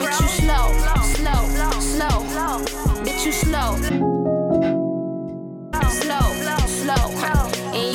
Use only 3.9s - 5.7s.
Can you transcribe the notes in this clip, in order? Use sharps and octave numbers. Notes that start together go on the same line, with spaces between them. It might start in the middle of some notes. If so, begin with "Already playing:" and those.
Already playing: C3 F3 A3 C#4
G#4 G#5
D#5
C#3 F#3 A#3 C#4 E4 E5